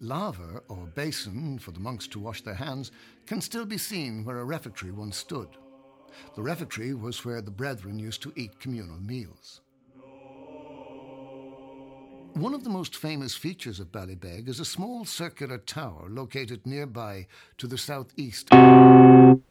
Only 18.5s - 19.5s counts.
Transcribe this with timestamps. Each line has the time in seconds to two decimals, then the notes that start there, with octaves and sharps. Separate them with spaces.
18.52 C3 F#4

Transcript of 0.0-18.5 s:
laver, or basin for the monks to wash their hands, can still be seen where a refectory once stood. The refectory was where the brethren used to eat communal meals. One of the most famous features of Ballybeg is a small circular tower located nearby to the southeast